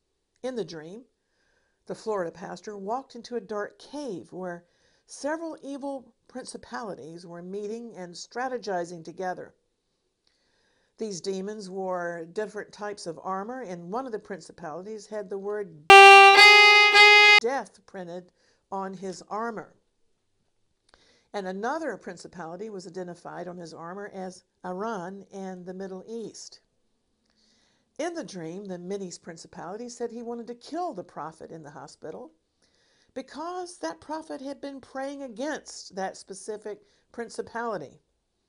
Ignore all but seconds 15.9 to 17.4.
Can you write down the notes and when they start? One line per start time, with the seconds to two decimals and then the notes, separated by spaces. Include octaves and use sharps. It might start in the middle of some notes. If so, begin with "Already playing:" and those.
Already playing: G4
16.36 G#4
16.94 G#4